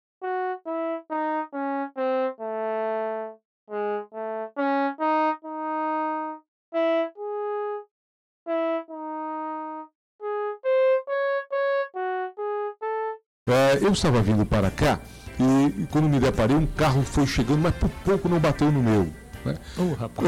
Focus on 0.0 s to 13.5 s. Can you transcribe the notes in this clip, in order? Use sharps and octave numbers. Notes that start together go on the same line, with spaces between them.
F#4
E4
D#4
C#4
C4
A3
G#3
A3
C#4
D#4
D#4
E4
G#4
E4
D#4
G#4
C5
C#5
C#5
F#4
G#4
A4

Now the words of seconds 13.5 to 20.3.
Eu estava vindo para cá e, e quando me deparei, um carro foi chegando, mas por pouco não bateu no meu. Né? Oh, rapaz.